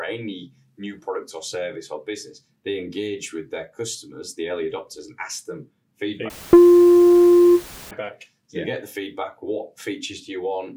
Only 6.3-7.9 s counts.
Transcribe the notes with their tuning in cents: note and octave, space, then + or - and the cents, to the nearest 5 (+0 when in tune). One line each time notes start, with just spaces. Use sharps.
F4 +5